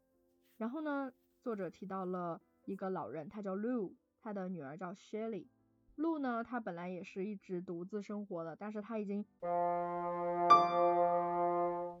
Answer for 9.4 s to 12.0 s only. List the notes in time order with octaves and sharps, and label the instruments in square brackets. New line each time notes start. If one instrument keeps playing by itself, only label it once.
[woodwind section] F3
[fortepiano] D6